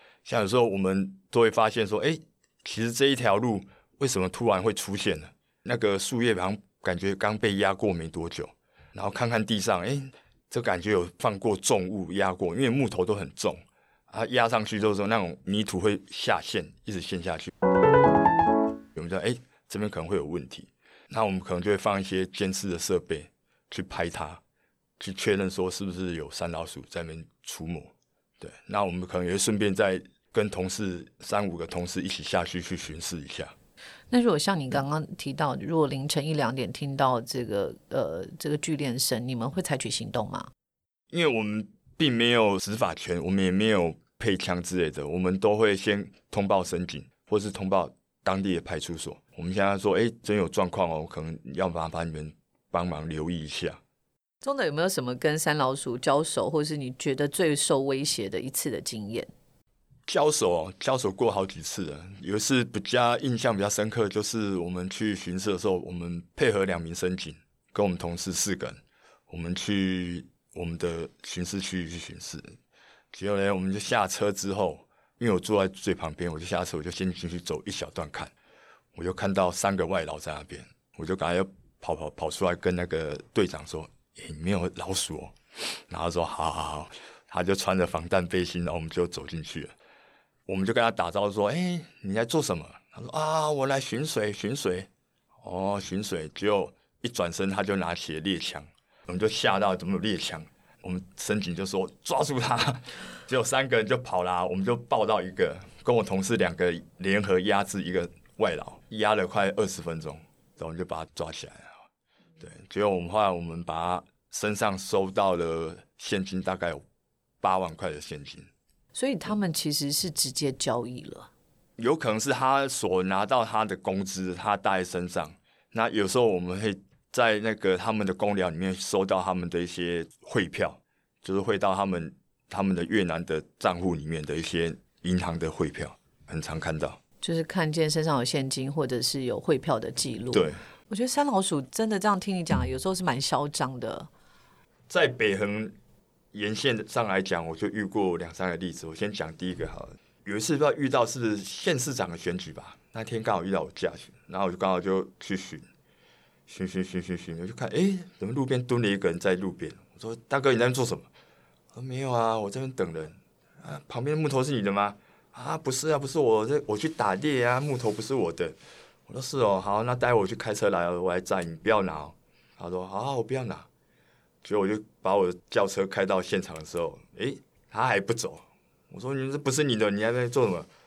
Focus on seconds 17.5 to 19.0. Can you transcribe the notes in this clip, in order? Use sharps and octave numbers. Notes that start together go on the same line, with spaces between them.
F#3 C#4 B4
B4
C#3 A4
B4
E3 G#3 C#4 E4 G#5
G#5
E3 A5
G#5
A3 C#4 E4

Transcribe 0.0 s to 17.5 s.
像有时候我们都会发现说，哎，其实这一条路为什么突然会出现呢？那个树叶好像感觉刚被压过没多久，然后看看地上，哎，这感觉有放过重物压过，因为木头都很重。啊，压上去之后，那种泥土会下陷，一直陷下去。